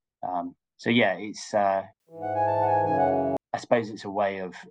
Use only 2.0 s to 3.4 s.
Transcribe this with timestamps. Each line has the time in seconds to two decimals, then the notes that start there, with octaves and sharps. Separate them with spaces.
2.09 G#2 E3
2.22 F#5
2.35 G#5
2.47 A5
2.61 F#5
2.67 G#5
2.85 F#2 C#3 E3 G#5
2.98 F#5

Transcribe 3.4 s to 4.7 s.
I suppose it's a way of